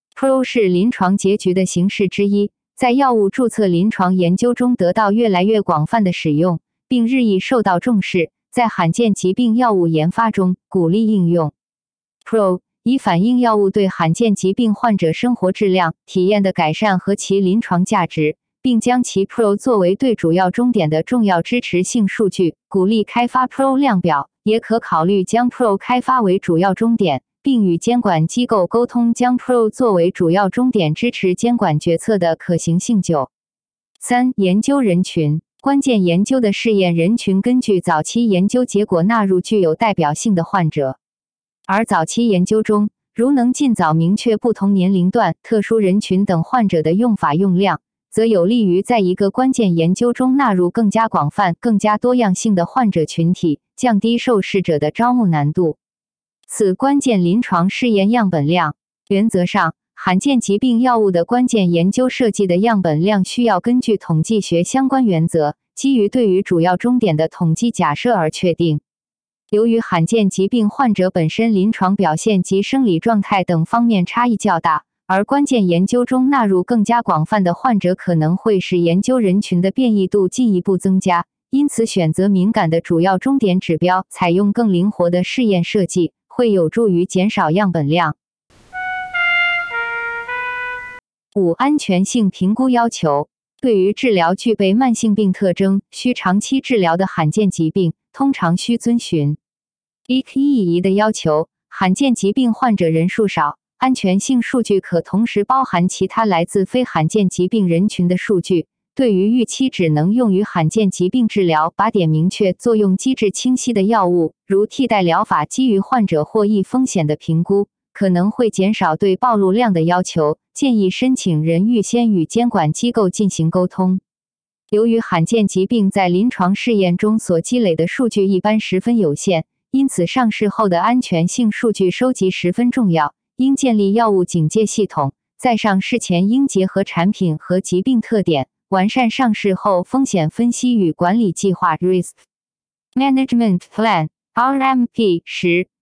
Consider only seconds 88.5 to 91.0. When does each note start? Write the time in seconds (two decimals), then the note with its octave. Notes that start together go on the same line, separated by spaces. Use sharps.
88.74 F#5
89.14 F5
89.72 A#4
90.28 B4